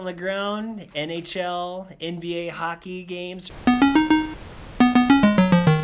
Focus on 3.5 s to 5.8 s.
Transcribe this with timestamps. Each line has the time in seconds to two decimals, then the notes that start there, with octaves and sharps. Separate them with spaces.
3.67 B3
3.82 C#4
3.95 D#4
4.10 D#4
4.80 B3
4.96 B3
5.10 C#4
5.23 G#3
5.38 F#3
5.52 F3
5.67 D#3